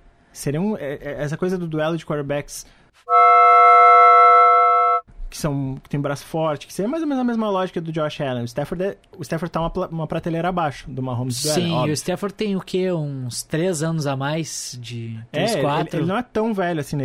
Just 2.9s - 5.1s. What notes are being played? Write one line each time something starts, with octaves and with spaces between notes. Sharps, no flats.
B4 F5 C#6 E6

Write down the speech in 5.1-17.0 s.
que são que tem braço forte, que seria mais ou menos a mesma lógica do Josh Allen. O Stafford, é- o Stafford tá uma, uma prateleira abaixo do Mahomes e do Allen, Sim, óbvio. o Stafford tem o quê? Uns três anos a mais de É, uns ele, quatro. ele não é tão velho assim, né?